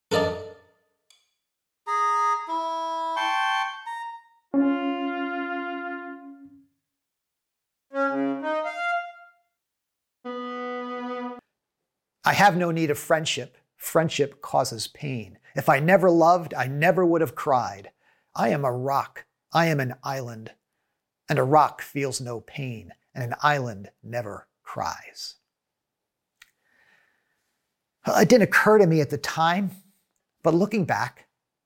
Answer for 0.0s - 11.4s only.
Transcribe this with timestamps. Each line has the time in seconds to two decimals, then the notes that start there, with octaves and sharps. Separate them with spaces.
0.12 A4 A#4 D5 D#5 A5
1.87 G#4 A#5
2.48 E4
3.16 G5 A5 C6 C#6
3.86 A#5
4.54 C#4 F4
7.93 C#4
8.10 C#3
8.42 D#4
8.65 F5
10.26 B3